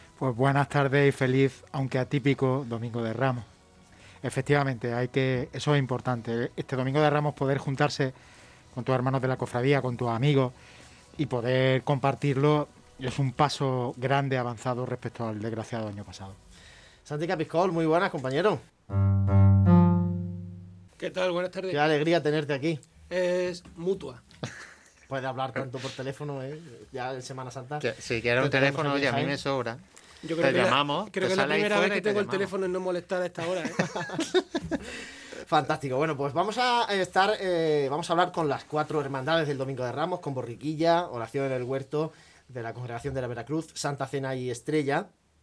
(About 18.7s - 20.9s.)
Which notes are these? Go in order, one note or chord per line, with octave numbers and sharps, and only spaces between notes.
G2
G2
F3